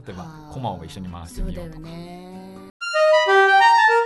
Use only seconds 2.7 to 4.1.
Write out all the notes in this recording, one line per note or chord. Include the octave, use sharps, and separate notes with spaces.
F6
D#5
B5
G4
G5
A#5
A5
A#4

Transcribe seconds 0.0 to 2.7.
例えばコマを一緒に回してみようとか。ね。